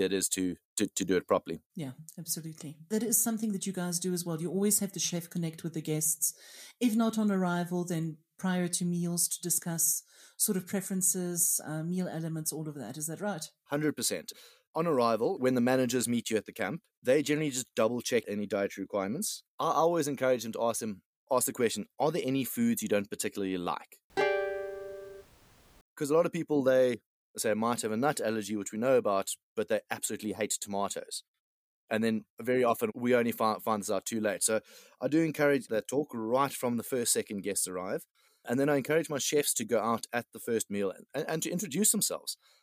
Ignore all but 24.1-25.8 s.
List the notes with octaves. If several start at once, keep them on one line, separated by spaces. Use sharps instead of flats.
G4 G#4 D5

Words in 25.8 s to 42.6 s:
Because a lot of people they say might have a nut allergy, which we know about, but they absolutely hate tomatoes. And then very often we only find, find this out too late. So I do encourage that talk right from the first second guests arrive. And then I encourage my chefs to go out at the first meal and, and to introduce themselves.